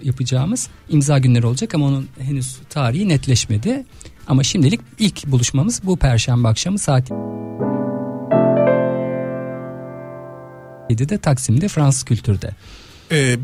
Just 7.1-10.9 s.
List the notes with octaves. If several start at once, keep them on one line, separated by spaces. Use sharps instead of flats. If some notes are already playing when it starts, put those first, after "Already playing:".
Already playing: A2 G#3 B3 D5
C3 G#3 B3 D4
C3 F3 A3 D4 E5
D5
C5